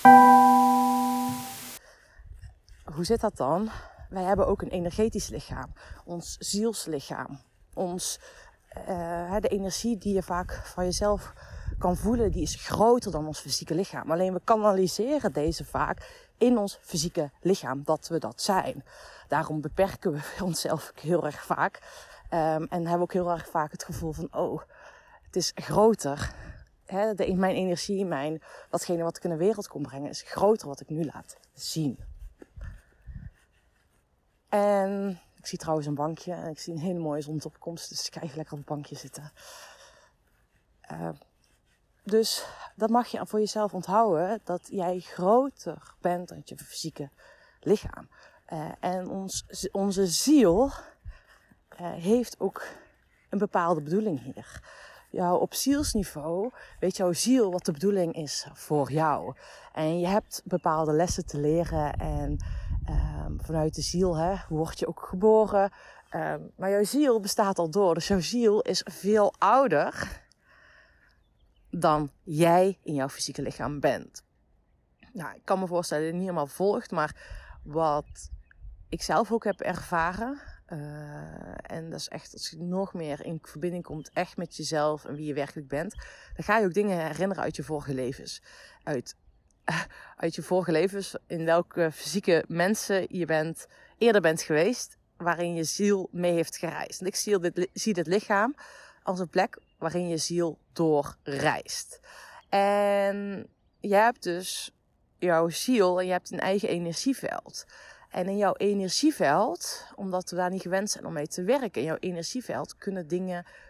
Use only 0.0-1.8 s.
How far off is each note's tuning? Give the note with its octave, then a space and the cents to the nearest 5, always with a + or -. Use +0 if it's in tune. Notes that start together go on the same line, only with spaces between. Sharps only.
B3 +0 G5 +0 B5 +0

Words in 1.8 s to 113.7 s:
Hoe zit dat dan? Wij hebben ook een energetisch lichaam, ons zielslichaam, ons, uh, de energie die je vaak van jezelf kan voelen, die is groter dan ons fysieke lichaam. Alleen we kanaliseren deze vaak in ons fysieke lichaam, dat we dat zijn. Daarom beperken we onszelf heel erg vaak. Um, en hebben ook heel erg vaak het gevoel van, oh, het is groter. He, de, mijn energie, mijn, datgene wat ik in de wereld kon brengen, is groter wat ik nu laat zien. En ik zie trouwens een bankje en ik zie een hele mooie zonsopkomst, dus ik ga even lekker op het bankje zitten. Uh, dus dat mag je voor jezelf onthouden, dat jij groter bent dan je fysieke lichaam. Uh, en ons, onze ziel uh, heeft ook een bepaalde bedoeling hier. Jou op zielsniveau weet jouw ziel wat de bedoeling is voor jou. En je hebt bepaalde lessen te leren en um, vanuit de ziel hè, word je ook geboren. Um, maar jouw ziel bestaat al door, dus jouw ziel is veel ouder dan jij in jouw fysieke lichaam bent. Nou, ik kan me voorstellen dat het niet helemaal volgt, maar wat ik zelf ook heb ervaren. Uh, en dat is echt als je nog meer in verbinding komt, echt met jezelf en wie je werkelijk bent. Dan ga je ook dingen herinneren uit je vorige levens. Uit, uit je vorige levens, in welke fysieke mensen je bent, eerder bent geweest, waarin je ziel mee heeft gereisd. En ik zie dit, zie dit lichaam als een plek waarin je ziel doorreist. En je hebt dus jouw ziel en je hebt een eigen energieveld. En in jouw energieveld, omdat we daar niet gewend zijn om mee te werken, in jouw energieveld kunnen dingen